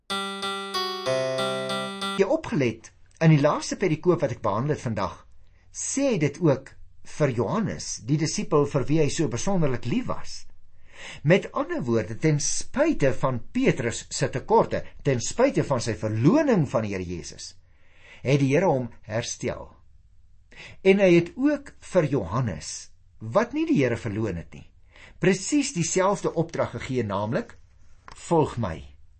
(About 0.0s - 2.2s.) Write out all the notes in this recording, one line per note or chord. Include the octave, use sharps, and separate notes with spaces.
G3
G3
F#4
C3
G3
G3
G3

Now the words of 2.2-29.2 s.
jy opgelet in die laaste perikoop wat ek behandel het vandag, sê hy dit ook vir Johannes, die disipel vir wie hy so besonderlik lief was. Met ander woorde, ten spyte van Petrus se tekorte, ten spyte van sy verloning van die Here Jesus, het die Here hom herstel. En hy het ook vir Johannes, wat nie die Here verloon het nie, presies dieselfde opdrag gegee, naamlik: "Volg my."